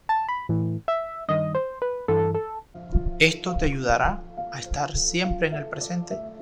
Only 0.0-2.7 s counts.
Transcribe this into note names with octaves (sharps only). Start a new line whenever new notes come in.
A5
B5
A2 E3
E5
G2 D#3 D#5
C5
B4
G2 E3 A4
A4